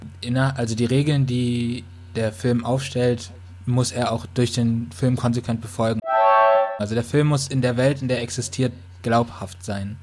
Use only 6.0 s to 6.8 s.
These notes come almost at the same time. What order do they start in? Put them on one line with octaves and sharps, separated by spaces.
E5 G5 A5 C#5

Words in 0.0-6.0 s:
inner, also die Regeln, die der Film aufstellt, muss er auch durch den Film konsequent befolgen.